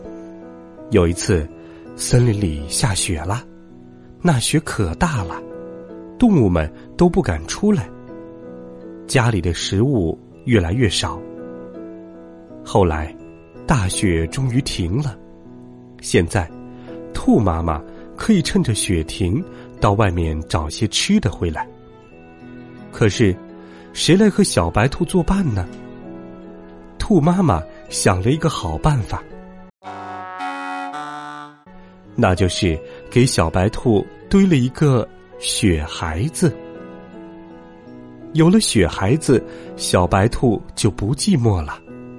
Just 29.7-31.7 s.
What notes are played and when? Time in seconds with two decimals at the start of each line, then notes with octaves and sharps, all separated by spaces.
29.85 G2 F#3 F#5
30.39 C#4 F#5
30.93 D3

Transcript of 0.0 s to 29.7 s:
有一次，森林里下雪了，那雪可大了，动物们都不敢出来，家里的食物越来越少。后来。大雪终于停了，现在，兔妈妈可以趁着雪停，到外面找些吃的回来。可是，谁来和小白兔作伴呢？兔妈妈想了一个好办法，